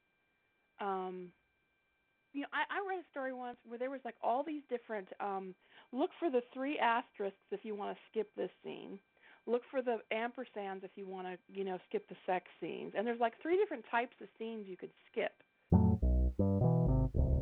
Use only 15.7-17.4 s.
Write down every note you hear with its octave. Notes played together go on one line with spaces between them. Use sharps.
F2 A2 F#3 A3
B1
G2
B2 E3
G#1 C3
D1 C2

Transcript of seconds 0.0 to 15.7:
um, you know, I, I read a story once where there was like all these different um, look for the three asterisks if you want to skip this scene. Look for the ampersands if you want to, you know, skip the sex scenes. And there's like three different types of scenes you could skip